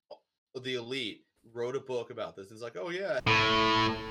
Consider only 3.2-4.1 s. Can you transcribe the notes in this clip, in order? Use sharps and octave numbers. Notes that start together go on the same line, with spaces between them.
A2